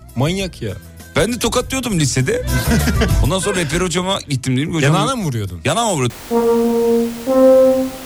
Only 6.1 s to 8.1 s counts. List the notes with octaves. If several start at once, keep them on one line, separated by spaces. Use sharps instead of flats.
A#3
A#3
C4